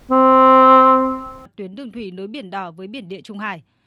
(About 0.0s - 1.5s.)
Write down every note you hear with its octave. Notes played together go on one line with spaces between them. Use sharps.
C4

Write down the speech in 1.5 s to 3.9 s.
tuyến đường thủy nối Biển Đỏ với Biển Địa Trung Hải.